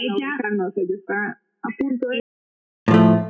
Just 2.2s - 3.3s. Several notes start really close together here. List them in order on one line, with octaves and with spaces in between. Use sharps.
A2 F3 A3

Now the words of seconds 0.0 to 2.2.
ella, no sé, ella está a punto de